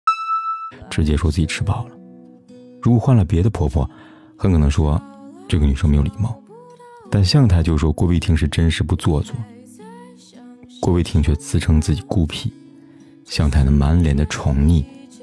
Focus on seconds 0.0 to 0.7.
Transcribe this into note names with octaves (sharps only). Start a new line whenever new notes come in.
E6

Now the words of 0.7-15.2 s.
直接说自己吃饱了。如果换了别的婆婆，很可能说这个女生没有礼貌。但向太就说郭碧婷是真实不做作。郭碧婷却自称自己孤僻，向太呢满脸的宠溺，